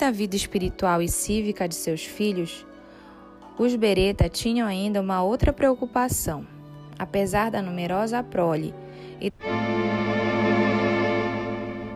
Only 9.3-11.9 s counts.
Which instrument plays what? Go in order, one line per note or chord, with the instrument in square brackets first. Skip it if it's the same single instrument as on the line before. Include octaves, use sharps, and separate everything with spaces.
[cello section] A2 G#3 C4 F4 A4 D5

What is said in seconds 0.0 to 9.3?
da vida espiritual e cívica de seus filhos, os Beretta tinham ainda uma outra preocupação. Apesar da numerosa prole e